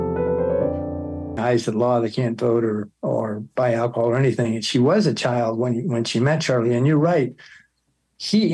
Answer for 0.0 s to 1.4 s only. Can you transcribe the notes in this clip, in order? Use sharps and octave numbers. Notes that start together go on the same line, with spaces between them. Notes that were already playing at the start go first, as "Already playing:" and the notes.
Already playing: E2 C3 F3 A4
B4
B4
C5
C#5
F2 D3 F3 D5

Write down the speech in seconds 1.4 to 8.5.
eyes of the law. They can't vote or, or buy alcohol or anything. And she was a child when, when she met Charlie. And you're right he